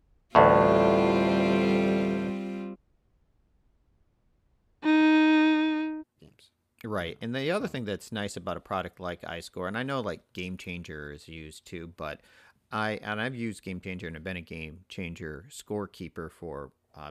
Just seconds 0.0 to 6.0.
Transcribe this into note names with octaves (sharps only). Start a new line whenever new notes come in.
A1 D2 A2 G3 C4 F4
D#4